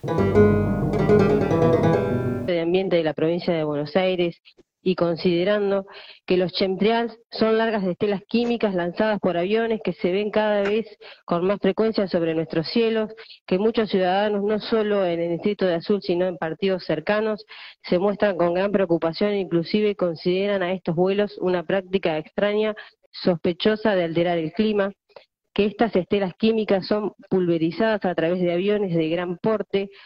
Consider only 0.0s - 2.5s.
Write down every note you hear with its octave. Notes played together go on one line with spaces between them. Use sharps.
D#3 E3
G1 G3
G1 G#3
D#3
G2
D#3
G#3
D#3 G3
G#3
D#3 G3
G#3 C#4
G3
E3 G#4
B2 E3
D#3
E3 G#3
G3 G#4
B2
B2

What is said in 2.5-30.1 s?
de Ambiente de la provincia de Buenos Aires, y considerando que los chemtrails son largas estelas químicas lanzadas por aviones que se ven cada vez con más frecuencia sobre nuestros cielos, que muchos ciudadanos, no solo en el Distrito de Azul, sino en partidos cercanos, se muestran con gran preocupación e inclusive consideran a estos vuelos una práctica extraña, sospechosa de alterar el clima, que estas estelas químicas son pulverizadas a través de aviones de gran porte